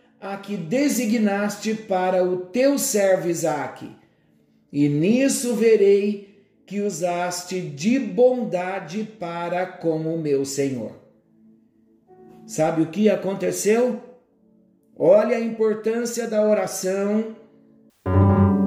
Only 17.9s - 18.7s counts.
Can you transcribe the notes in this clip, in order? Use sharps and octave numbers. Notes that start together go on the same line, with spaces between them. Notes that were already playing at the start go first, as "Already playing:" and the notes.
F#2
G2
G3
F#2
G3